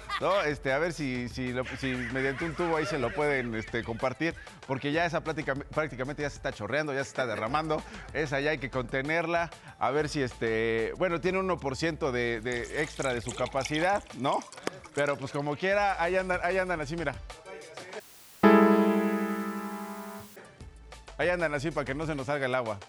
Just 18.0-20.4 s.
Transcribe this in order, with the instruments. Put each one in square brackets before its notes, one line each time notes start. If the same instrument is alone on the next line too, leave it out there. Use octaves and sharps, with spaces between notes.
[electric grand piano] G3 G#3 E4 G#4 A4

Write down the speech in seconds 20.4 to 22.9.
Ahí andan así para que no se nos salga el agua.